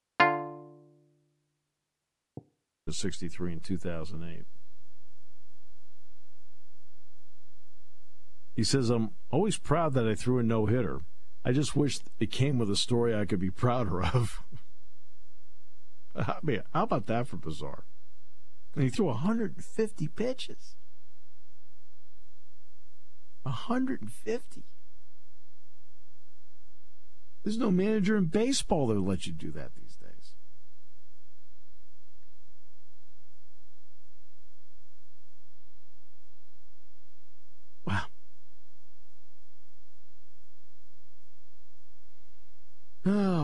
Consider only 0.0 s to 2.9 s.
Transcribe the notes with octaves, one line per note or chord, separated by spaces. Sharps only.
D3 F4 F5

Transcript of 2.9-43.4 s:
of 63 in 2008. He says, I'm always proud that I threw a no hitter. I just wish it came with a story I could be prouder of. I mean, how about that for bizarre? And he threw 150 pitches. 150. There's no manager in baseball that will let you do that these days. Wow. Oh,